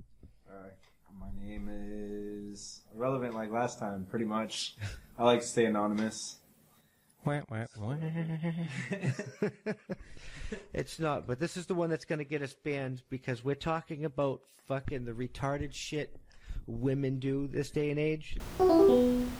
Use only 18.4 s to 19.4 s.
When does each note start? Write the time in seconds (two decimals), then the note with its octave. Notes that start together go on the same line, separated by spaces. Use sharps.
18.60 F#4
18.69 E4
18.79 G4
18.89 B3